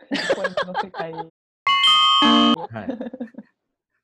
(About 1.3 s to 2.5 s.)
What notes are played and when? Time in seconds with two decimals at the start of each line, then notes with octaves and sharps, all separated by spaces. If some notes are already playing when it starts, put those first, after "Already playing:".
1.67 C#6 C7 F#7
1.84 D#6 G7
2.22 A#3 D4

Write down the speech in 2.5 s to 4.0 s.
はい。